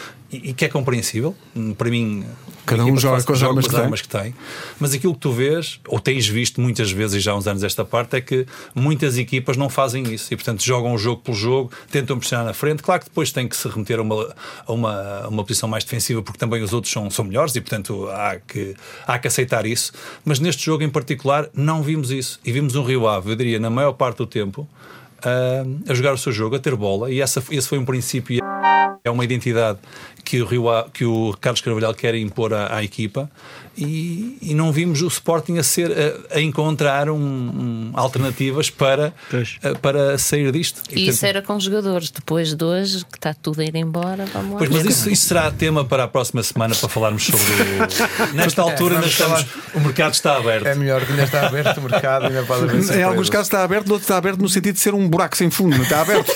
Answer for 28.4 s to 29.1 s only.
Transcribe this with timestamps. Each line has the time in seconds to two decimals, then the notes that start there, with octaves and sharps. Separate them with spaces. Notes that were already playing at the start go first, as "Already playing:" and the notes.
Already playing: G3 C#4 G4
28.62 G5 A#5